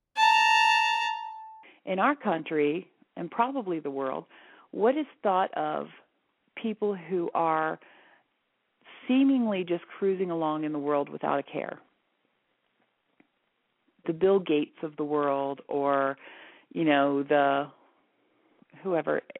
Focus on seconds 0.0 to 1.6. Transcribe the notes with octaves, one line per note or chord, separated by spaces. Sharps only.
A5 A#5